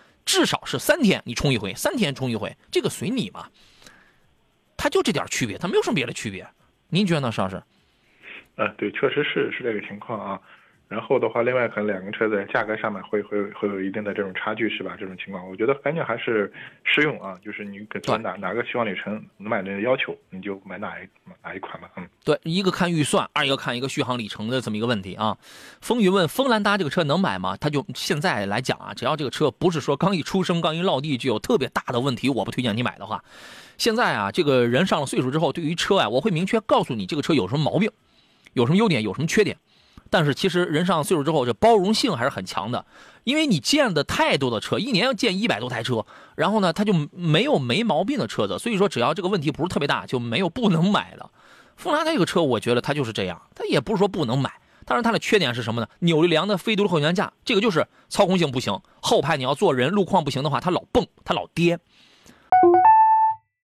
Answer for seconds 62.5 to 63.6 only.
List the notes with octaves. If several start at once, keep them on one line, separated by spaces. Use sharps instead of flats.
F#5
F4
F#5
A5